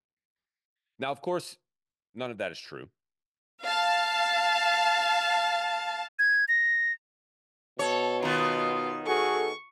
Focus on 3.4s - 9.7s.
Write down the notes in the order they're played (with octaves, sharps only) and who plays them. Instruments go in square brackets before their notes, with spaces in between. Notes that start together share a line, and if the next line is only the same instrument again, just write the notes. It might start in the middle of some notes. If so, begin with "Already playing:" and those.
[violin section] F5 A5
[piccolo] G#6
A#6
[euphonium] B2 [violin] A4 [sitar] C#5
[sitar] D#3 B3 [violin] F4
[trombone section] F#4 G#4 A4 [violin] C#6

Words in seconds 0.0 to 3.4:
Now, of course, none of that is true.